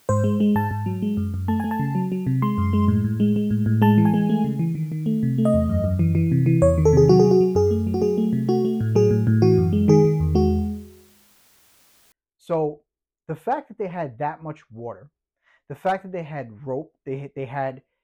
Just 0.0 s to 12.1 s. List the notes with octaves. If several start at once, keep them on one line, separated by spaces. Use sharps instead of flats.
G#2 C5
G#3
G#3
G#2 A5
G#2
F#3
G#3
F#2
F#2
A3 A5
A3 G#5
A5
C#3
F#3
F#3
C3
G#3 C6
F#2
G#3
A2
A2
G#3
G#3
A2
A2
G#3 A5
E3
G#5
G#3
A3
C#3
E3
D#3
D#3
A3
C3
A3
D#5
E2
F#2
F#2
E3
E3
C3
E3
E2 C#5
D#3
A4
C3 G#4
F#3 F#4
G#4
F#3
F#4
F#3
F#2 G#4
A3
F#3
F#4
F#3 G#4
A3
C3
A3 F#4
A3
A2
F#3 G#4
A2
A2
E3 F#4
F#2
G#3
D#3 G#4
D#3
E2
G#3 F#4